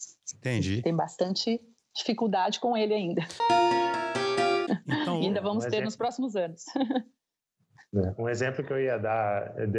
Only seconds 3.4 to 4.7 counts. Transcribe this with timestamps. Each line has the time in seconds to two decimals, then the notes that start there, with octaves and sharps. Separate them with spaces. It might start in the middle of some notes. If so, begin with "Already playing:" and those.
Already playing: A#4
3.49 F4
3.71 C#4
3.94 E4
4.15 C#4 G4
4.37 F4 G4